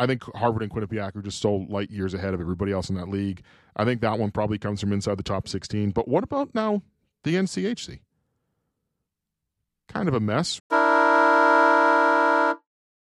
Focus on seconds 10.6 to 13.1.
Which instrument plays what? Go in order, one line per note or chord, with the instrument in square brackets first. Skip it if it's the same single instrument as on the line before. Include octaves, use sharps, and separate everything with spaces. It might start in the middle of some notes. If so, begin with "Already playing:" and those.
[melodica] D4 E4 A#4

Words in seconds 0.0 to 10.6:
I think Harvard and Quinnipiac are just so light years ahead of everybody else in that league. I think that one probably comes from inside the top 16. But what about now the NCHC? Kind of a mess,